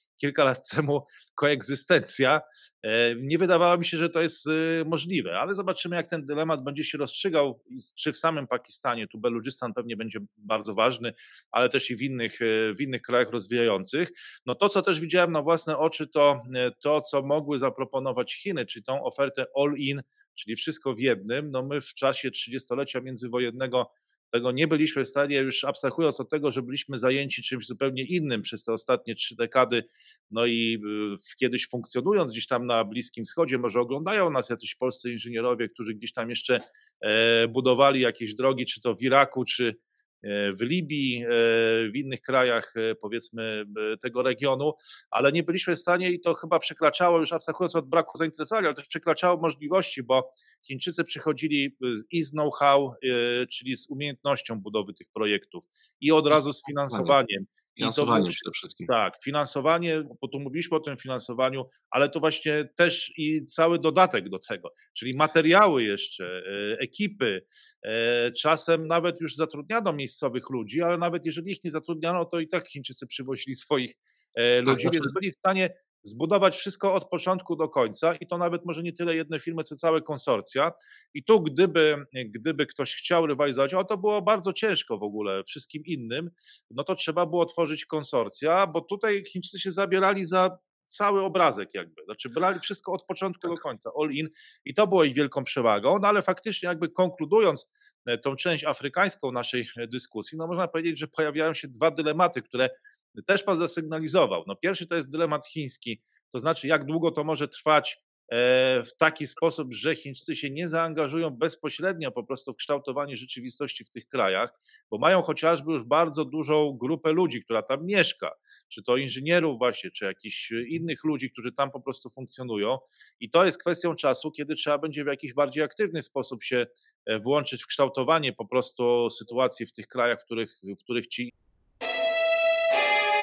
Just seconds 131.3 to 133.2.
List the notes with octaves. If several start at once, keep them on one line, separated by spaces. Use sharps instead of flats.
E5
G#4 D5